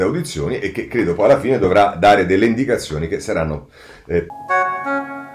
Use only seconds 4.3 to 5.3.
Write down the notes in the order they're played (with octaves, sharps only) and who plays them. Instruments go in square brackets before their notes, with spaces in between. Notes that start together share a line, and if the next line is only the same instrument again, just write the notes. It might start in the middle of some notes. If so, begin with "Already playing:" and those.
Already playing: [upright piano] G#5
[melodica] F#4 C#5 F#5
C#4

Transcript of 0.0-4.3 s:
audizioni e che credo poi alla fine dovrà dare delle indicazioni che saranno eh,